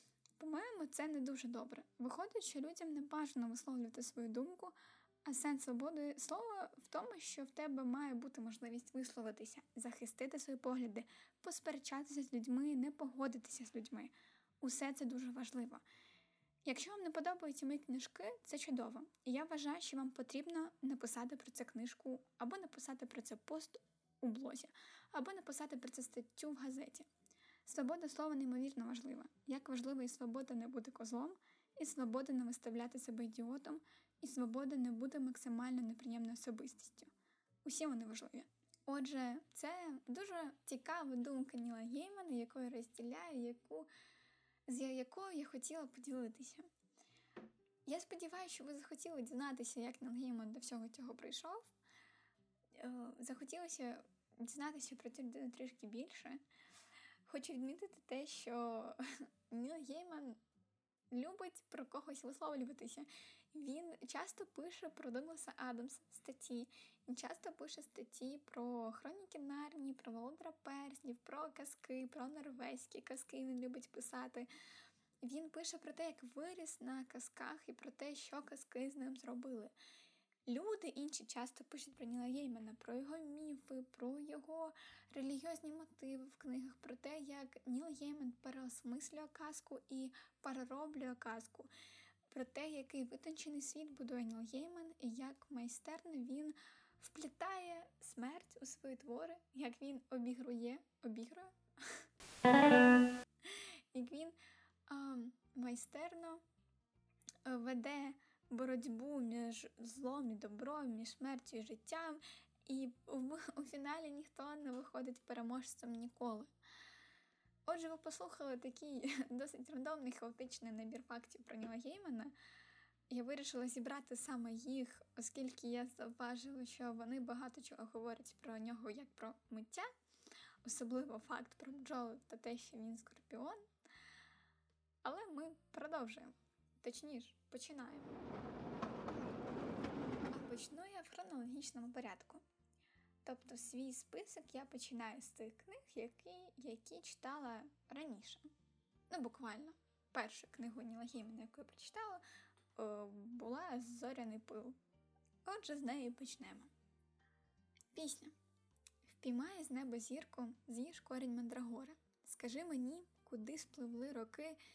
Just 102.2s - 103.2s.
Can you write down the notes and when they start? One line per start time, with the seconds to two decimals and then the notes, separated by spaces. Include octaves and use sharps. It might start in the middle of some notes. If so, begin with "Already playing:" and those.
102.45 B3
102.54 C#4
102.62 D4
102.71 B3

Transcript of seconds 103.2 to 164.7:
як він майстерно веде боротьбу між злом і добром, між смертю і життям, і у, фіналі ніхто не виходить переможцем ніколи. Отже, ви послухали такий досить рандомний хаотичний набір фактів про Ніла Геймана. Я вирішила зібрати саме їх, оскільки я завважила, що вони багато чого говорять про нього як про миття, особливо факт про бджоли та те, що він скорпіон. Але ми продовжуємо. Точніше, починаємо. А почну я в хронологічному порядку. Тобто, свій список я починаю з тих книг, які які читала раніше. Ну, буквально. Перша книгу Ніла Геймана, яку я прочитала, була Зоряний пил. Отже, з неї почнемо. Пісня. Впіймає з неба зірку, з'їж корінь мандрагора. Скажи мені, куди спливли роки,